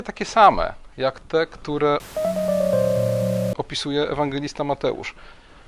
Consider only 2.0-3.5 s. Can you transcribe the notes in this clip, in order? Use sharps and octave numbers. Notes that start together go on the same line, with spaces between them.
D#5
F#3 E5
D#5
F#3 D5
C#5
A#2 C5
A#2
F#3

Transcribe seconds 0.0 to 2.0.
takie same, jak te, które